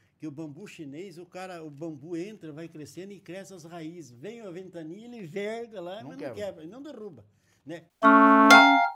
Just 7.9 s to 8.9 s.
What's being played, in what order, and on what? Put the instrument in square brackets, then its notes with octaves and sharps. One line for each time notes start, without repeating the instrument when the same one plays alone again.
[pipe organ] A3 [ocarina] C#4 [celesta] C#6 F6
[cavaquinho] F5 [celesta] G5 G#5 A#5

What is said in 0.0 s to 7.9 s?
Que o bambu chinês, o cara, o bambu entra, vai crescendo e cresce as raízes. Vem a ventania, ele verga lá, Não mas quebra. não quebra, ele não derruba, né?